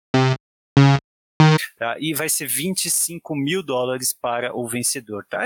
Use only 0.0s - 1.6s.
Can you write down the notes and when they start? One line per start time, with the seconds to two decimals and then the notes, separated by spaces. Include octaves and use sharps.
0.14 C3
0.77 C#3
1.40 D#3